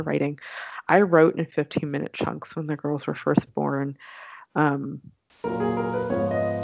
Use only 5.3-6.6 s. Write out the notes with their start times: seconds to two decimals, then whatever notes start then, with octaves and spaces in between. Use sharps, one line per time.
5.44 A#2 F#3 A#3 A#4
5.60 G#4
5.77 A#4
5.94 B4
6.10 G#2 F3 B3 C#5
6.31 D#5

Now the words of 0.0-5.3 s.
writing. I wrote in 15 minute chunks when the girls were first born. Um,